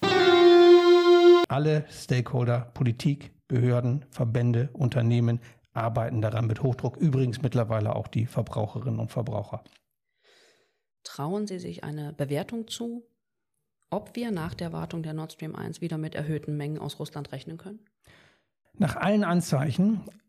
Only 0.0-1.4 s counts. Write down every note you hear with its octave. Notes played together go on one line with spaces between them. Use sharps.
G4
F#4
F4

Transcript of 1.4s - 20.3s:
Alle Stakeholder, Politik, Behörden, Verbände, Unternehmen arbeiten daran mit Hochdruck. Übrigens mittlerweile auch die Verbraucherinnen und Verbraucher. Trauen Sie sich eine Bewertung zu, ob wir nach der Wartung der Nord Stream 1 wieder mit erhöhten Mengen aus Russland rechnen können? Nach allen Anzeichen